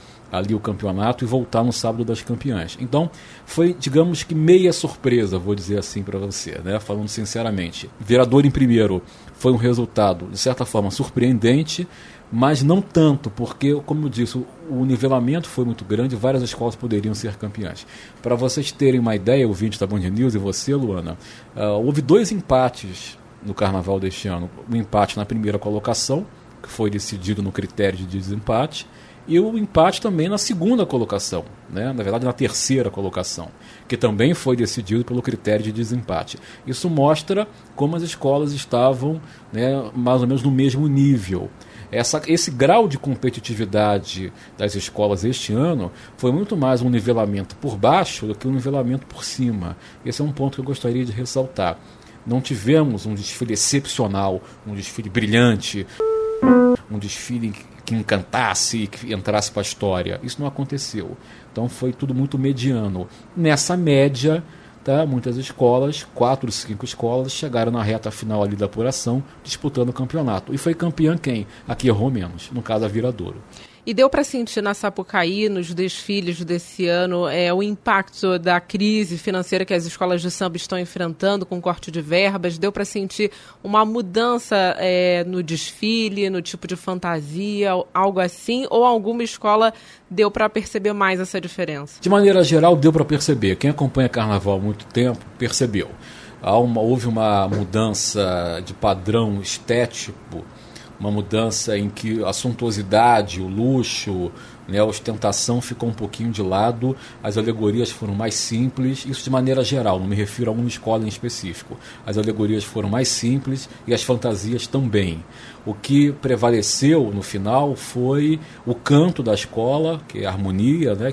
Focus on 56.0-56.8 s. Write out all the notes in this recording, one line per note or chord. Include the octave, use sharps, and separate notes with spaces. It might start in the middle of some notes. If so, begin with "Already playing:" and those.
Already playing: A4
C4
B3 B4